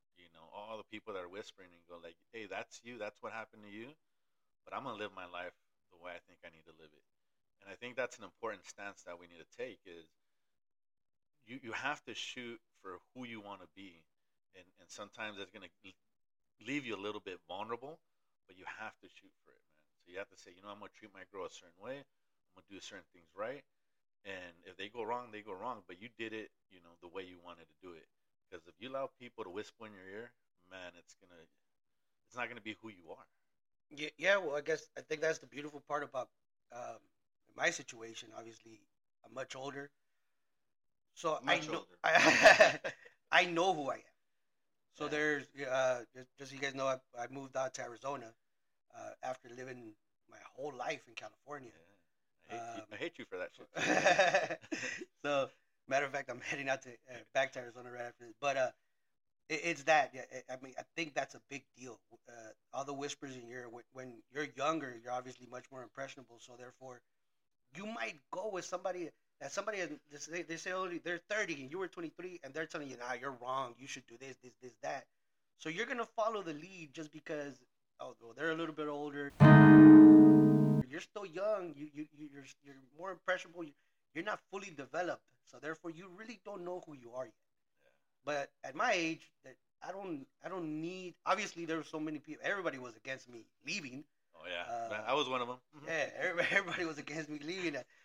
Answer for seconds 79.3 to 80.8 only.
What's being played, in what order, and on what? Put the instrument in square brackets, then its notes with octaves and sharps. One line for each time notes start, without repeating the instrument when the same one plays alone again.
[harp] D3 G#3 A3 B3 D#4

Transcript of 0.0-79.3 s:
You know, all the people that are whispering and go like, "Hey, that's you. That's what happened to you." But I'm gonna live my life the way I think I need to live it, and I think that's an important stance that we need to take. Is you you have to shoot for who you want to be and and sometimes it's going to leave you a little bit vulnerable, but you have to shoot for it, man. So you have to say, you know, I'm going to treat my girl a certain way. I'm going to do certain things right, and if they go wrong, they go wrong. But you did it, you know, the way you wanted to do it. Because if you allow people to whisper in your ear, man, it's gonna, it's not gonna be who you are. Yeah, yeah. Well, I guess I think that's the beautiful part about um, my situation. Obviously, I'm much older, so Much I know older. I, I know who I am. So Yeah. there's uh, just, just so you guys know, I, I moved out to Arizona uh, after living my whole life in California. I, hate you, Um, I hate you for that shit. so, matter of fact, I'm heading out to uh, back to Arizona right after this. But uh, it, it's that. Yeah, I- mean, I think that's a big deal. Uh, all the whispers in your when, you're younger, you're obviously much more impressionable. So therefore, you might go with somebody that somebody they say, they say oh, they're 30 and you were 23, and they're telling you, nah, you're wrong. You should do this, this, this, that. So you're gonna follow the lead just because. Oh, well, they're a little bit older.